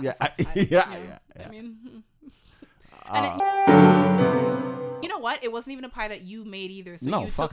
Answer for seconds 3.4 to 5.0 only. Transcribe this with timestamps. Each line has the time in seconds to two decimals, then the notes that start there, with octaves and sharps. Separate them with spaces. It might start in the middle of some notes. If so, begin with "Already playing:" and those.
Already playing: G4
3.67 G2 D3 F#3
4.18 C3 B3